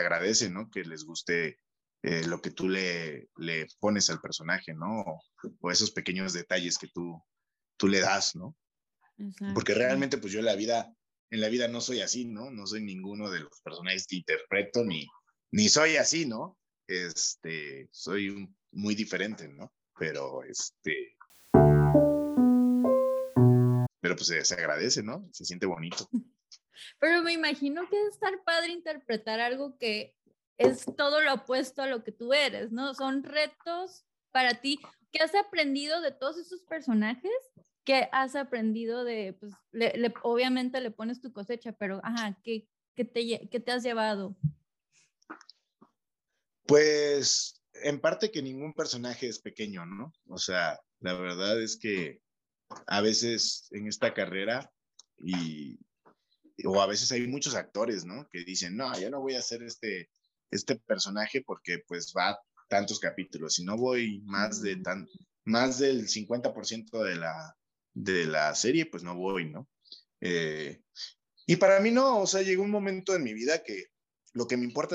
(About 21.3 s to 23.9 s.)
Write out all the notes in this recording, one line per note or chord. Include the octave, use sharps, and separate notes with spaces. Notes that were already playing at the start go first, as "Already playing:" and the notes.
D2
D4
B3
C5
B2